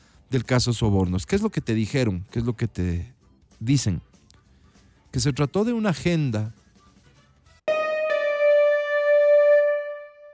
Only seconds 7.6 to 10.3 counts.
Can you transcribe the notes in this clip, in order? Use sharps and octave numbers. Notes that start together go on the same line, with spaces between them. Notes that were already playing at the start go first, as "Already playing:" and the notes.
D#5
D5